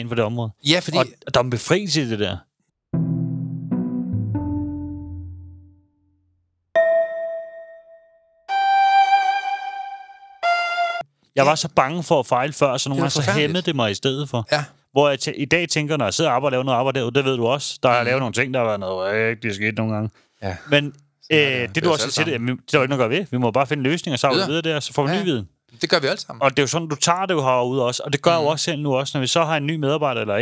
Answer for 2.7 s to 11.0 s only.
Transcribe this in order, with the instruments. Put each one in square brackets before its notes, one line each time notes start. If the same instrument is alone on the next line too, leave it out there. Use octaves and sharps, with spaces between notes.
[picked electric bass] B2 D#3 E3 C4
F3 F#3 B3
G#2
F1 D4
[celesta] E5
[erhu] G5
F5